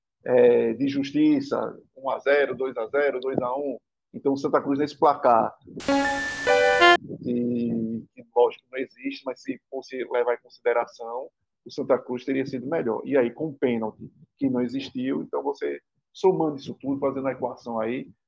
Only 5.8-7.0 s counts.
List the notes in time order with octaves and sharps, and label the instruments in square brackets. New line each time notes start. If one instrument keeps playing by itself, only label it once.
[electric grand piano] C#4 G#5
A6
B4 D5 G5
[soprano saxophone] F4